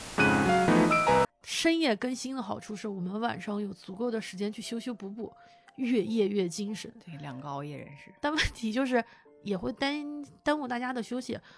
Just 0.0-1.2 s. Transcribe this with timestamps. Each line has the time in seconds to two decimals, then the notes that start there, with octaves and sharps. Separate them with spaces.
0.18 F2 G#2 C#3 F#6 D#7
0.46 F#3 F5
0.68 E3 F3 A3 B3 D#4 E4
0.90 D#5 E6 D7
1.07 C2 B4 G#5 A#5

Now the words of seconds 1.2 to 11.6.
深夜更新的好处是我们晚上有足够的时间去修修补补，越夜越精神。对，两个熬夜人士。但问题就是也会耽耽误大家的休息。